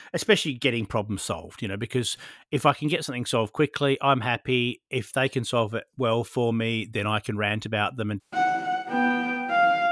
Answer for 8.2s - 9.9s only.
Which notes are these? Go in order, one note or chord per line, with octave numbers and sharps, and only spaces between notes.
F#5
B3 G5
F5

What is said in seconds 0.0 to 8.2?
especially getting problems solved. You know, because if I can get something solved quickly, I'm happy. If they can solve it well for me, then I can rant about them and